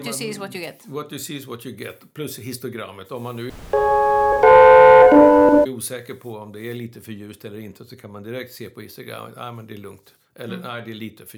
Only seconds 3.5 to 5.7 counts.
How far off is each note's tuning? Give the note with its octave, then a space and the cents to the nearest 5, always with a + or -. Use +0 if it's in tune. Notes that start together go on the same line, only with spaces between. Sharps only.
G#4 +15 C#5 +0
A4 +0 C5 -25 F#5 -35
D4 +10 B4 +0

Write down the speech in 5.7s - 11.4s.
är osäker på om det är lite för ljust eller inte så kan man direkt se på histogrammet. Nej, men det är lugnt. Eller nej, det är lite för